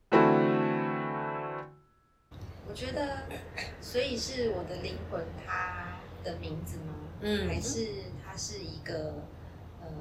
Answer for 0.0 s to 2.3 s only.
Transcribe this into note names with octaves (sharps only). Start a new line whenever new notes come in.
D3 E3 A3 C4 E4 F#4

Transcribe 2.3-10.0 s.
我觉得，所以是我的灵魂它的名字吗？嗯还是它是一个呃